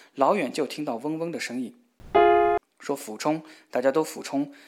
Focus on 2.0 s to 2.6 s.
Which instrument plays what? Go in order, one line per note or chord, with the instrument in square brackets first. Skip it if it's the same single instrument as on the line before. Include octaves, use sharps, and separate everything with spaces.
[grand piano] F4 G#4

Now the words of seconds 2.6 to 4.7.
说俯冲，大家都俯冲，